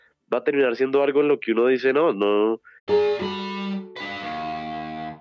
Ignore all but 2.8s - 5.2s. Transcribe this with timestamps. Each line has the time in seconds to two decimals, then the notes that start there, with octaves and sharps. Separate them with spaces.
2.89 G#4 D5 A#5
3.19 G3 F#4 A4 B5
3.96 D4 B4
4.22 D#2